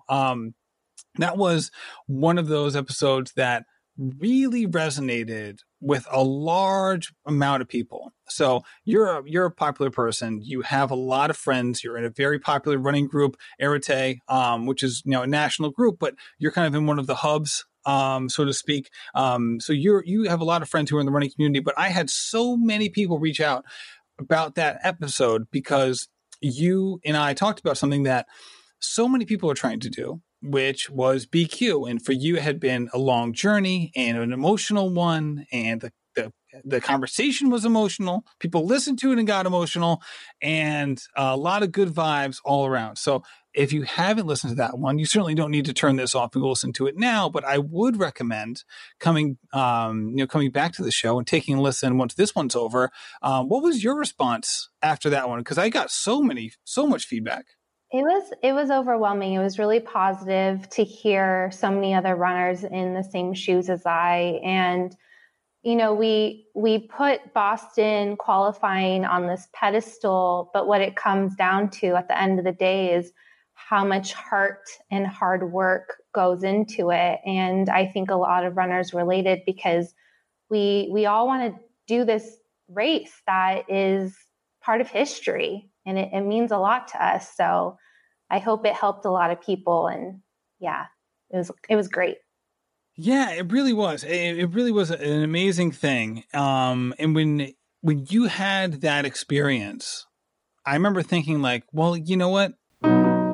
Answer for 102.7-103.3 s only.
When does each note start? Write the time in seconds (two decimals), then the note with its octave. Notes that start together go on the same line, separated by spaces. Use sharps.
102.84 B2 F#3 B3 D#4
103.04 D#4